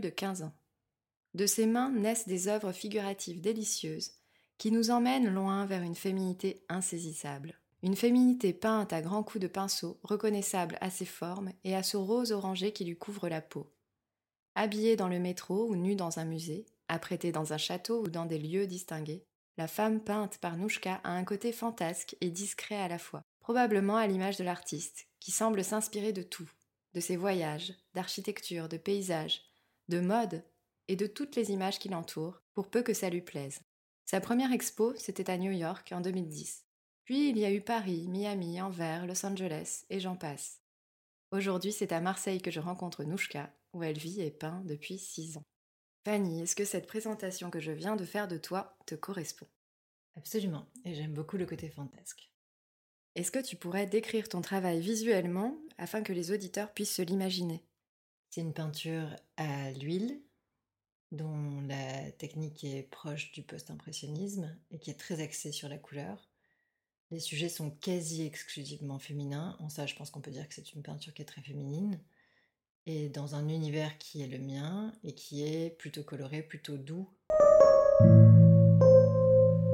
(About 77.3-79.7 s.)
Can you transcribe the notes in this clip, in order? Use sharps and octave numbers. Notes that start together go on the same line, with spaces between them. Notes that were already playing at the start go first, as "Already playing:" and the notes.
Already playing: D#5
D5
C#5
A2 E3
C5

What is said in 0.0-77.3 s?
de 15 ans. De ses mains naissent des œuvres figuratives délicieuses qui nous emmènent loin vers une féminité insaisissable. Une féminité peinte à grands coups de pinceau, reconnaissable à ses formes et à ce rose orangé qui lui couvre la peau. Habillée dans le métro ou nue dans un musée, apprêtée dans un château ou dans des lieux distingués, la femme peinte par Nouchka a un côté fantasque et discret à la fois, probablement à l'image de l'artiste, qui semble s'inspirer de tout, de ses voyages, d'architecture, de paysages, de mode et de toutes les images qui l'entourent, pour peu que ça lui plaise. Sa première expo, c'était à New York en 2010. Puis il y a eu Paris, Miami, Anvers, Los Angeles, et j'en passe. Aujourd'hui, c'est à Marseille que je rencontre Nouchka, où elle vit et peint depuis six ans. Fanny, est-ce que cette présentation que je viens de faire de toi te correspond? Absolument, et j'aime beaucoup le côté fantasque. Est-ce que tu pourrais décrire ton travail visuellement afin que les auditeurs puissent se l'imaginer? C'est une peinture à l'huile dont la technique est proche du post-impressionnisme et qui est très axée sur la couleur. Les sujets sont quasi exclusivement féminins. En ça, je pense qu'on peut dire que c'est une peinture qui est très féminine. Et dans un univers qui est le mien et qui est plutôt coloré, plutôt doux,